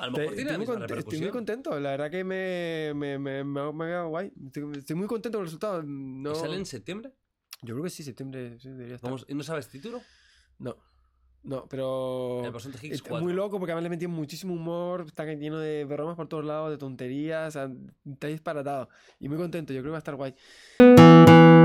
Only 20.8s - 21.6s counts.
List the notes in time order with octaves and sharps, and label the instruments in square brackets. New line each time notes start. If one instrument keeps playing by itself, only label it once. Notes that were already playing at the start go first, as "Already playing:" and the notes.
Already playing: [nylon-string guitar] B3
E3
E3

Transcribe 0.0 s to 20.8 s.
A lo Te- mejor tiene la estoy, misma cont- estoy muy contento, la verdad que me, me, me, me, ha quedado guay. Estoy, estoy muy contento con el resultado. No, ¿Y sale en septiembre? Yo creo que sí, septiembre sí, debería estar. Vamos, ¿y ¿No sabes título? No, no, pero. El bosón de Higgs es 4. muy loco porque además le metí muchísimo humor, está lleno de bromas por todos lados, de tonterías, o sea, está disparatado. Y muy contento, yo creo que va a estar guay.